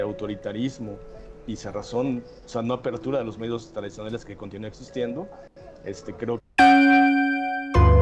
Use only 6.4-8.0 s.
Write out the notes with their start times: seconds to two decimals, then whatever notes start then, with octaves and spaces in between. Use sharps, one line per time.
6.58 C#4 F#5 G6 D7
7.74 D2 G2 F4 B4 C6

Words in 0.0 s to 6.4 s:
autoritarismo y cerrazón, o sea, no apertura de los medios tradicionales que continúa existiendo, este, creo